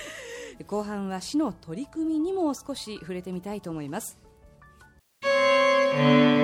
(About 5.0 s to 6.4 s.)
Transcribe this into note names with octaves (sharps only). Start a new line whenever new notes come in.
C4 C#5
D3 B3